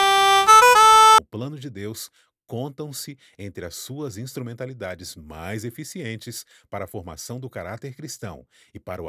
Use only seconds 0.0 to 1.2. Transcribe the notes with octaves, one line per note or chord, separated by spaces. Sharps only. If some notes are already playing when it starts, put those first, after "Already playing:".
Already playing: G4
A4
B4
A4